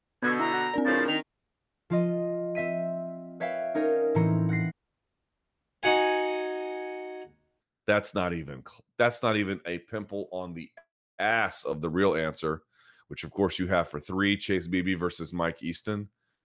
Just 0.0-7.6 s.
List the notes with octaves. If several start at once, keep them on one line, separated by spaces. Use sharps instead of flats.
B2 D3 B3 E6 G6 G#6
E4 A#5
F#4
C4 D4 A#4 D5
A2 C#3 F3 A6
D#3 F7
F3 F4 D#5
C4 E5 B6 D#7
B4 C#5 E5 F5 G5
C#4 D#4 A#4 C#5
A2 E3 C4 A#5 C#7
F#5 F#6 A#6 C7
D#4 F#4 F#5 G#5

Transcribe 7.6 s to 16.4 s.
That's not even that's not even a pimple on the ass of the real answer, which of course you have for three, Chase Beebe versus Mike Easton.